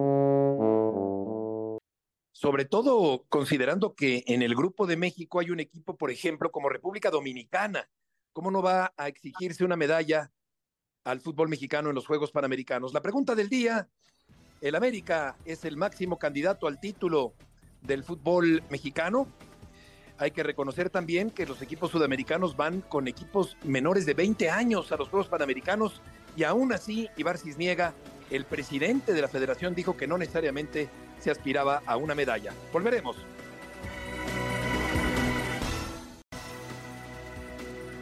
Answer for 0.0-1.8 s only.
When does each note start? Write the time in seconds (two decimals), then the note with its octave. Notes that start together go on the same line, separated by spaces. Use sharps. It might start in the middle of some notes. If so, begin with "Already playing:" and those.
Already playing: C#3
0.58 A2
0.92 G2
1.25 A2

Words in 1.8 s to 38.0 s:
Sobre todo considerando que en el grupo de México hay un equipo, por ejemplo, como República Dominicana. ¿Cómo no va a exigirse una medalla al fútbol mexicano en los Juegos Panamericanos? La pregunta del día, ¿el América es el máximo candidato al título del fútbol mexicano. Hay que reconocer también que los equipos sudamericanos van con equipos menores de 20 años a los Juegos Panamericanos y aún así Ibar Cisniega, el presidente de la federación, dijo que no necesariamente se aspiraba a una medalla. Volveremos.